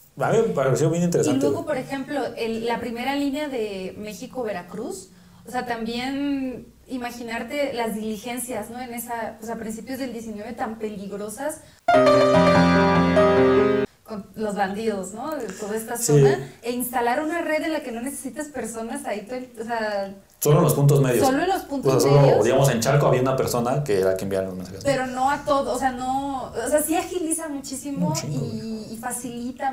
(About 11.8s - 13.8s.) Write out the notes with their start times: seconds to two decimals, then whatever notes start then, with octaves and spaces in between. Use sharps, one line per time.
11.88 F5
11.94 C3 D#5
12.06 D5
12.14 C3
12.21 D5
12.34 F2 D#5
12.47 D5
12.55 F2
12.75 G3
12.95 F2
13.16 G3 D#5
13.37 C3
13.57 G#3